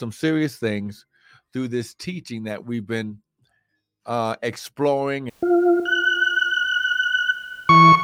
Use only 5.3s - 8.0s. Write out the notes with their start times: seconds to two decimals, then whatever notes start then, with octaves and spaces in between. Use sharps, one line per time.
5.42 F4
5.85 F#6
7.69 E3 C#6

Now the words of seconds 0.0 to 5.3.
some serious things through this teaching that we've been uh exploring